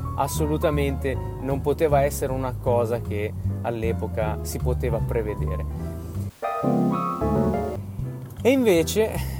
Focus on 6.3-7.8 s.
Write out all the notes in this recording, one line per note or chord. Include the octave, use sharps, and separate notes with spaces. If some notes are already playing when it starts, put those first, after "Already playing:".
A#4 D5 E5 F5 G5 D#6
C#3 F3 G#3 B3 C4 F4
B5 C#6 D#6 E6
D2 G#2 A3 E5 G#5
D#2 G#2 C#3 F#3 A4
G#4 D5 F5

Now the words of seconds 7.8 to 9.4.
E invece,